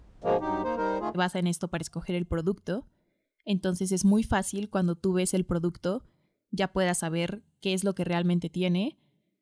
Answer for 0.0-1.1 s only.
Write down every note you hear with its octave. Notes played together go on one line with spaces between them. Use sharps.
G#2 B2 F3 G#3 A#3
G2 F#3 D#4 G4
A#3 D#4 C5
G3 D#4 A#4 C5
D#3 A3 F4 G#4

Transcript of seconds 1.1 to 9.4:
basa en esto para escoger el producto. Entonces es muy fácil cuando tú ves el producto ya puedas saber qué es lo que realmente tiene